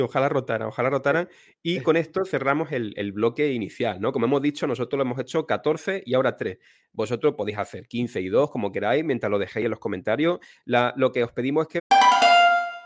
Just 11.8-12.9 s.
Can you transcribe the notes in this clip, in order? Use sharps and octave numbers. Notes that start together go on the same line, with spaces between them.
G5
B5
F5
F5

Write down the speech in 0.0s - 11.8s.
ojalá rotaran, ojalá rotaran. Y con esto cerramos el, bloque inicial, ¿no? Como hemos dicho, nosotros lo hemos hecho 14 y ahora 3. Vosotros podéis hacer 15 y 2, como queráis, mientras lo dejéis en los comentarios. Lo que os pedimos es que